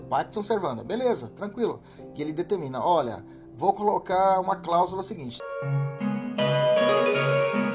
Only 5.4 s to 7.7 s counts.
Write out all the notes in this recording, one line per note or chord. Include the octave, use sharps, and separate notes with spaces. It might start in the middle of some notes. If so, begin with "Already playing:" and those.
Already playing: A#4 C#5
C#3
G#3 B3
C#3 B4 D#5
G#3 B3 A#4 C#5
G#4
A#4
B4
C#3 A#4 C#5
G#3 B3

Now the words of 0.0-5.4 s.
Pactum servanda. Beleza, tranquilo. E ele determina, olha, vou colocar uma cláusula seguinte.